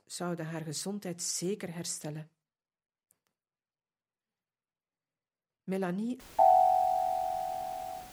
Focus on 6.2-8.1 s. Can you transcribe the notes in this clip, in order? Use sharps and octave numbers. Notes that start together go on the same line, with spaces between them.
E5 F#5 G5 A5